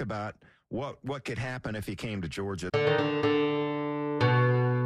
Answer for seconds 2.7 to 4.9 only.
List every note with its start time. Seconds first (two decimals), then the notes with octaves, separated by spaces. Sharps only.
2.74 D3
2.87 D#3
2.98 D3
3.23 D3
4.21 B2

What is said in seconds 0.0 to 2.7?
about what, what could happen if he came to Georgia.